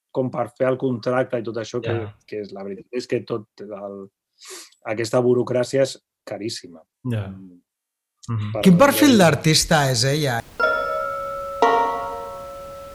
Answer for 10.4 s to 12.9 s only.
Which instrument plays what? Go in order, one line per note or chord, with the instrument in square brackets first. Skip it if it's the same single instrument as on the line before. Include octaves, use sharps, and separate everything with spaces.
[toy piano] B4 D#5 [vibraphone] C#5 E6
[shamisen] A#4 [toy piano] F5 C6 C#6